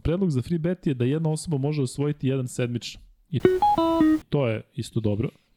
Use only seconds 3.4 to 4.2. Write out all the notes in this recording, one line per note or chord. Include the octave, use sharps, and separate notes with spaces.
F#4
G#5
E4
D#4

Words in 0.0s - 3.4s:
predlog za free bet je da jedna osoba može osvojiti jedan sedmično. I